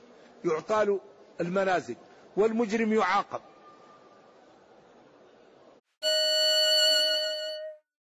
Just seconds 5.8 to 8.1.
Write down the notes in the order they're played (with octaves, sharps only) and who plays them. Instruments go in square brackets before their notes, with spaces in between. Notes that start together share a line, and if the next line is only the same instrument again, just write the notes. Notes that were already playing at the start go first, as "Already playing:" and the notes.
[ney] D#5 [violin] F#6